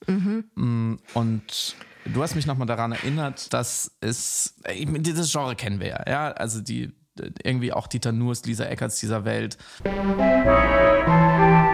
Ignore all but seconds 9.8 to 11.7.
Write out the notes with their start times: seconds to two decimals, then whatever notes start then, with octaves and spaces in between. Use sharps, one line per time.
9.85 G3
10.19 C4 E5 G#5
10.45 A#1 D#4 E4 C#5
11.07 E3 A5 C6
11.36 G4 A5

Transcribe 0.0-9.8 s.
Mhm. Und du hast mich nochmal daran erinnert, dass es, dieses Genre kennen wir ja, ja, also die, irgendwie auch Dieter Nurs, Lisa Eckerts dieser Welt,